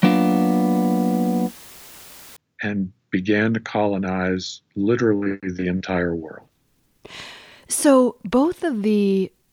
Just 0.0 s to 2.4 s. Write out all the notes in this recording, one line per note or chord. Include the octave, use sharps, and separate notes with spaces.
F#3 A#3 B3 D4 F4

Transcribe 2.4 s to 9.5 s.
and began to colonize literally the entire world. So, both of the